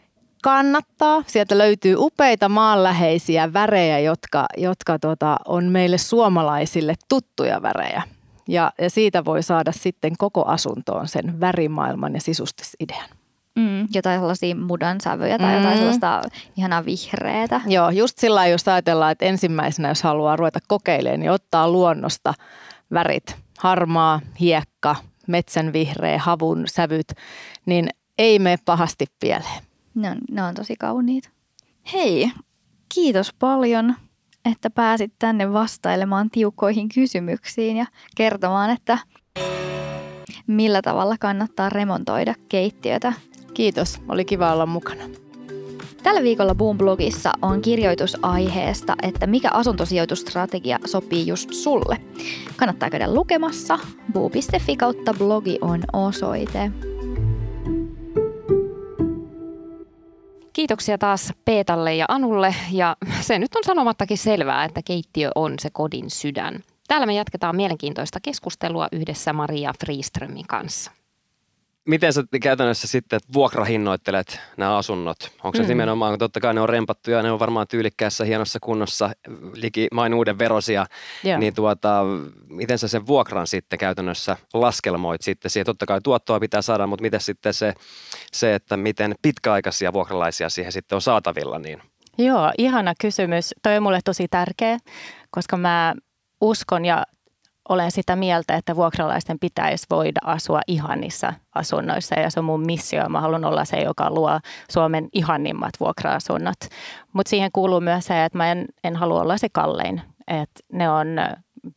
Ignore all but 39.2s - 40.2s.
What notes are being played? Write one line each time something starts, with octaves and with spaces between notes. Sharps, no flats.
D2 F#3 E4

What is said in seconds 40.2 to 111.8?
millä tavalla kannattaa remontoida keittiötä. Kiitos, oli kiva olla mukana. Tällä viikolla Boom-blogissa on kirjoitus aiheesta, että mikä asuntosijoitusstrategia sopii just sulle. Kannattaa käydä lukemassa. buu.fi kautta blogi on osoite. Kiitoksia taas Peetalle ja Anulle ja se nyt on sanomattakin selvää, että keittiö on se kodin sydän. Täällä me jatketaan mielenkiintoista keskustelua yhdessä Maria Friströmin kanssa. Miten sä käytännössä sitten vuokrahinnoittelet nämä asunnot? Onko se mm. nimenomaan, totta kai ne on rempattuja ja ne on varmaan tyylikkäässä, hienossa kunnossa, liki main uuden verosia, yeah. niin tuota, miten sä sen vuokran sitten käytännössä laskelmoit sitten siihen? Totta kai tuottoa pitää saada, mutta miten sitten se, se että miten pitkäaikaisia vuokralaisia siihen sitten on saatavilla? Niin? Joo, ihana kysymys. Toi on mulle tosi tärkeä, koska mä uskon ja olen sitä mieltä, että vuokralaisten pitäisi voida asua ihanissa asunnoissa ja se on mun missio. Mä haluan olla se, joka luo Suomen ihanimmat vuokra-asunnot. Mutta siihen kuuluu myös se, että mä en, en halua olla se kallein. että ne on